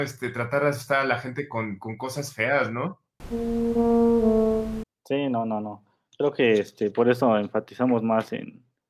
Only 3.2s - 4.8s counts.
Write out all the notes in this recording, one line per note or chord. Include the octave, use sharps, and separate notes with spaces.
A#3
A#3
A3